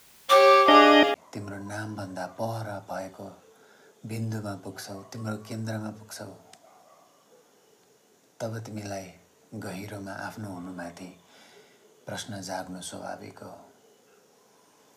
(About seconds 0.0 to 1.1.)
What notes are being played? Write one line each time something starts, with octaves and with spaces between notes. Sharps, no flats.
G4 C#5 D6
D4 G#4 D#5 F5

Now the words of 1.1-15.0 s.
तिम्रो नामभन्दा पर भएको बिन्दुमा पुग्छौ तिम्रो केन्द्रमा पुग्छौ तब तिमीलाई गहिरोमा आफ्नो हुनुमाथि प्रश्न जाग्नु स्वाभाविक हो।